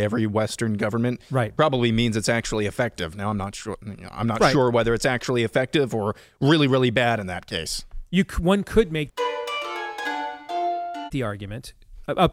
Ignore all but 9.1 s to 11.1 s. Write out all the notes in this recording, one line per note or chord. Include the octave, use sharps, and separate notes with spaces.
D4 B4
D5
F4 A4
G#5
G#5
D4 F#5
F4 A4 F5
D4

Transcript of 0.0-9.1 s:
every Western government right. probably means it's actually effective. Now I'm not sure. You know, I'm not Right. sure whether it's actually effective or really, really bad in that case. you one could make